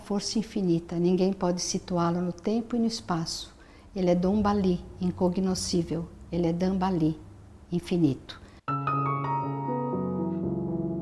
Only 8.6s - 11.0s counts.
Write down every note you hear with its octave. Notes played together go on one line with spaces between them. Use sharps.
C#3 E6
D#6
C#3
C#6
C#3
A#5
C#3
B3
F#2
E3
C#2
E3